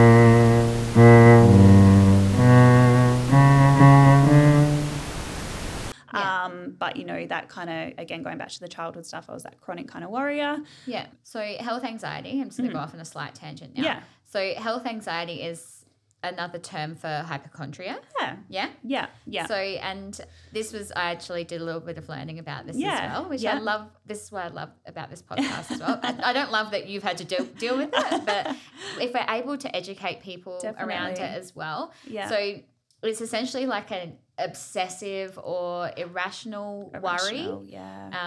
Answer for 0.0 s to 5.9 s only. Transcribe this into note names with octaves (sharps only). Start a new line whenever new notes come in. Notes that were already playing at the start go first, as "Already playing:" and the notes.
Already playing: A#2
A#2
G2
B2
C#3
C#3
D3